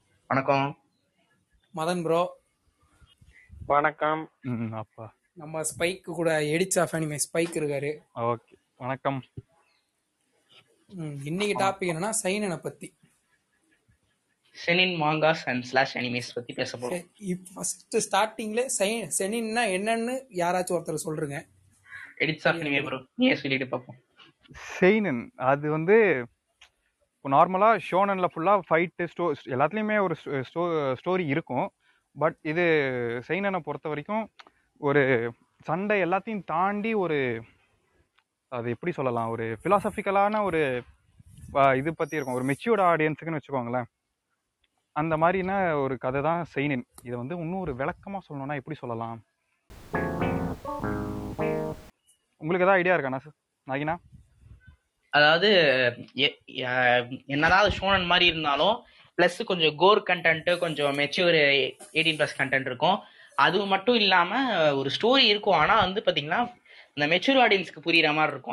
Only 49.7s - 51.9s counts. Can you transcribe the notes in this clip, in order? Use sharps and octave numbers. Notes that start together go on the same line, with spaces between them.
E2 C#3 F3 A3 F#4 G#5
A1 F2 F3 G3 A#3 F#5
D4 C#5
C2 G#2
D#3 G#3 A#3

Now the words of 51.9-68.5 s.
உங்களுக்கு ஏதாவது ஐடியா இருக்காண்ணா நாகினா? அதாவது என்னதான் அது ஷோனன் மாதிரி இருந்தாலும் பிளஸ் கொஞ்சம் கோர் கண்டென்ட் கொஞ்சம் மெச்சூர் எயிட்டீன் பிளஸ் கண்டென்ட் இருக்கும். அது மட்டும் இல்லாம ஒரு ஸ்டோரி இருக்கும். ஆனா வந்து பாத்தீங்கன்னா இந்த மெச்சூர் ஆடியன்ஸ்க்கு புரியுற மாதிரி இருக்கும்.